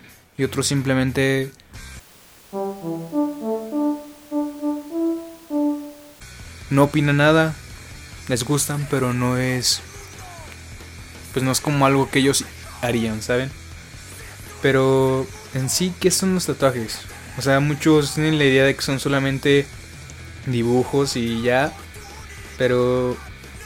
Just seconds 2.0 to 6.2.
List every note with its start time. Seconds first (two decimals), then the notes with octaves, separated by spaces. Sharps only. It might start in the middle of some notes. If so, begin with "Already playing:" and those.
2.53 G3
2.83 E3
3.12 D4
3.42 A3
3.72 D4
4.32 D4
4.61 D4
4.91 E4
5.50 D4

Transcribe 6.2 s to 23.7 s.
no opinan nada, les gustan, pero no es pues no es como algo que ellos harían, ¿saben? Pero en sí, ¿qué son los tatuajes? O sea, muchos tienen la idea de que son solamente dibujos y ya, pero